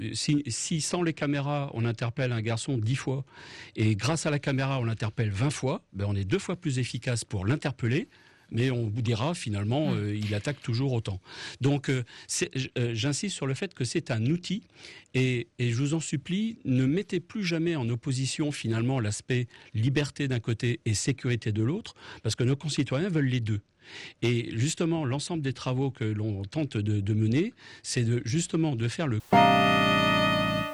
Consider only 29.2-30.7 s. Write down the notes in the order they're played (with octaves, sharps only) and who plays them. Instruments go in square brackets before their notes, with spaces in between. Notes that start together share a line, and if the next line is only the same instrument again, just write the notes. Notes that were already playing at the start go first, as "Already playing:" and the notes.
[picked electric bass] A1 C3 G3 [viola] D4 D#5 [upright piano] F5 A#5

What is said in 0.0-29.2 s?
si, si sans les caméras, on interpelle un garçon dix fois, et grâce à la caméra, on l'interpelle 20 fois, ben on est deux fois plus efficace pour l'interpeller. Mais on vous dira finalement, euh, il attaque toujours autant. Donc, euh, euh, j'insiste sur le fait que c'est un outil, et, et je vous en supplie, ne mettez plus jamais en opposition finalement l'aspect liberté d'un côté et sécurité de l'autre, parce que nos concitoyens veulent les deux. Et justement, l'ensemble des travaux que l'on tente de, mener, c'est justement de faire le